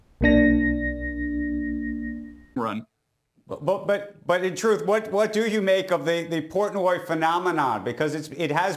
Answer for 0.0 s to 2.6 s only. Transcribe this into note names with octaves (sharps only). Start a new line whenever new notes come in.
B1 A#3 D4 A#6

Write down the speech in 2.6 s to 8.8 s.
run. But, but but in truth, what, what do you make of the, the Portnoy phenomenon? Because it's it has